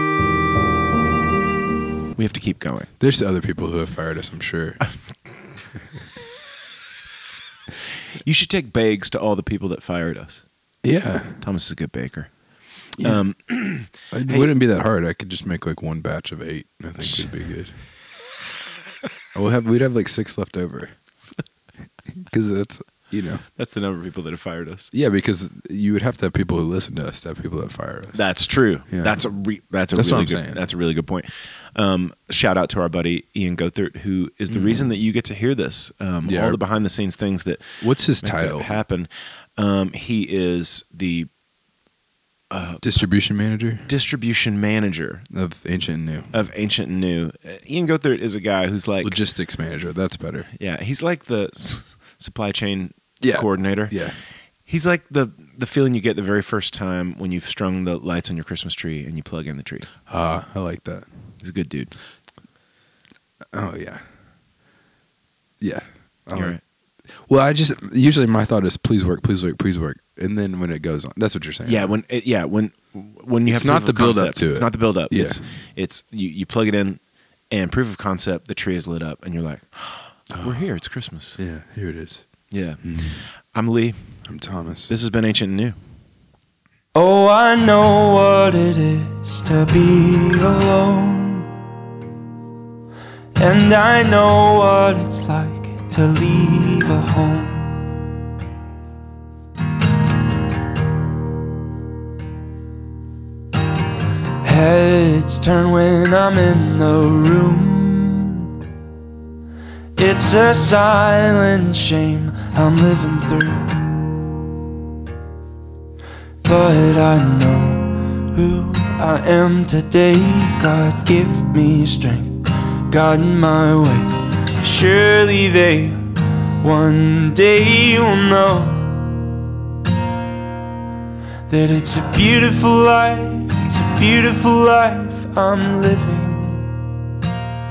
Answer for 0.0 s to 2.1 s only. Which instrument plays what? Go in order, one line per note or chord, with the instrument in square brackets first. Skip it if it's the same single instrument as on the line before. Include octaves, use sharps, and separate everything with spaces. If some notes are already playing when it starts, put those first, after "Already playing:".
Already playing: [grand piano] D#3 [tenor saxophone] G4
[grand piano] E1
E1
D#2
G3
D#2